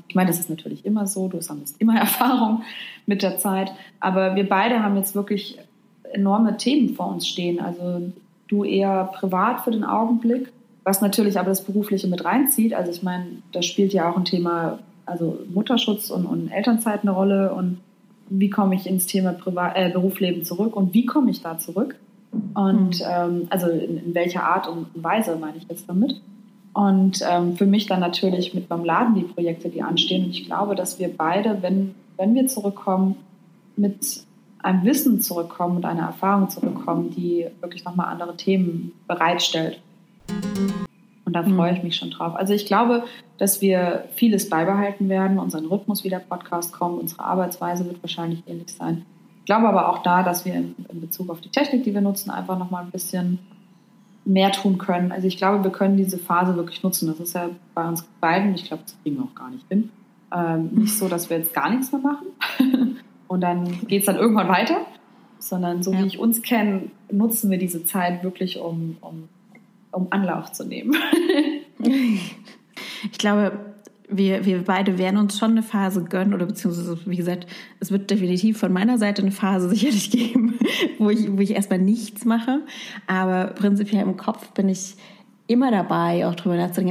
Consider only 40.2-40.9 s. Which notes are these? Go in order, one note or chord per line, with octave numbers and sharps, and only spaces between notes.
F3 G#3
G#3 C4
G3 A#3
F3 G#3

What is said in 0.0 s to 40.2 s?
Ich meine, das ist natürlich immer so, du sammelst immer Erfahrung mit der Zeit, aber wir beide haben jetzt wirklich enorme Themen vor uns stehen. Also du eher privat für den Augenblick, was natürlich aber das Berufliche mit reinzieht. Also ich meine, da spielt ja auch ein Thema also Mutterschutz und, und Elternzeit eine Rolle und wie komme ich ins Thema Privat, äh, Berufsleben zurück und wie komme ich da zurück? Und mhm. ähm, also in, in, welcher Art und Weise meine ich jetzt damit? Und ähm, für mich dann natürlich mit beim Laden die Projekte, die anstehen. Und ich glaube, dass wir beide, wenn, wenn wir zurückkommen, mit einem Wissen zurückkommen und einer Erfahrung zurückkommen, die wirklich nochmal andere Themen bereitstellt.